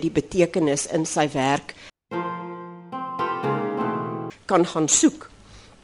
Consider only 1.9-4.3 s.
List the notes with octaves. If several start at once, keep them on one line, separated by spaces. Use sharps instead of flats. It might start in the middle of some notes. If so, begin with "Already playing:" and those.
F3 A#4 C5
C4
F4 G4 A4 B4
G#2 C#3 A#3
B2 E3 A3 C4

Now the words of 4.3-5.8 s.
kan gaan soek.